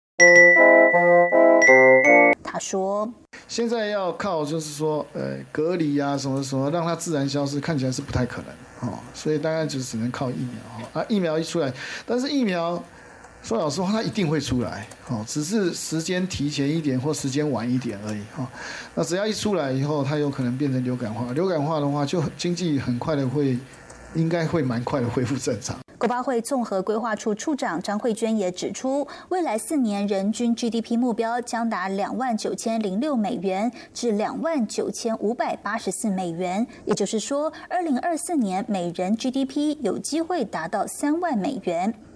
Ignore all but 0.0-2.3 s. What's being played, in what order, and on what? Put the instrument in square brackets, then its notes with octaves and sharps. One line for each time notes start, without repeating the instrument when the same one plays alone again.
[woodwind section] F3 [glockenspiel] B6
[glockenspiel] A#6
B6
[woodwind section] G#3 C4 E4
F3
G#3 C4 E4
[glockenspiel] B6
[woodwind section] C3 [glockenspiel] C7
[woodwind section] F3 A#3 D4 [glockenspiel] C#7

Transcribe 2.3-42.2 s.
他说：“现在要靠就是说，呃，隔离啊，什么什么，让它自然消失，看起来是不太可能哦。所以大概就只能靠疫苗啊。疫苗一出来，但是疫苗。”说老实话，它一定会出来，哦，只是时间提前一点或时间晚一点而已，哈。那只要一出来以后，它有可能变成流感化，流感化的话，就经济很快的会，应该会蛮快的恢复正常。国发会综合规划处处长张慧娟也指出，未来四年人均 GDP 目标将达两万九千零六美元至两万九千五百八十四美元，也就是说，二零二四年每人 GDP 有机会达到三万美元。